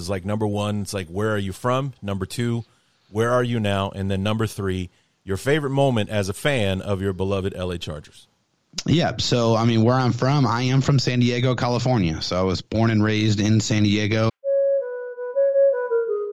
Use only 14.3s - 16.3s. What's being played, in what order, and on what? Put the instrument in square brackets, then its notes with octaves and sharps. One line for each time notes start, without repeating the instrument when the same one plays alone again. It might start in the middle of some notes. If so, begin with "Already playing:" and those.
[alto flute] C#5
B4
B4
C#5
C#5
B4
A#4
G#4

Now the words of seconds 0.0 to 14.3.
It's like number one, it's like where are you from? Number two, where are you now? And then number three, your favorite moment as a fan of your beloved LA Chargers. Yeah. So, I mean, where I'm from, I am from San Diego, California. So I was born and raised in San Diego.